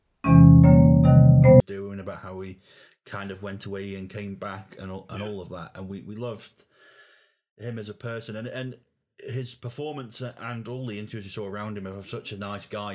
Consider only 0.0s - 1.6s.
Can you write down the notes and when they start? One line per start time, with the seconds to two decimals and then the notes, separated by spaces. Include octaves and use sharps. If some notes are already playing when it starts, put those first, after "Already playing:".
0.24 E2 C3 E3 G#3 C#4
0.64 D3 G3 A#3 C#5
1.04 C3 D#3 G3
1.43 B2 G3 B3 C5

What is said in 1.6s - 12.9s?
doing about how he kind of went away and came back, and all, and Yeah. all of that. And we, we loved him as a person, and and his performance and all the interviews you saw around him of such a nice guy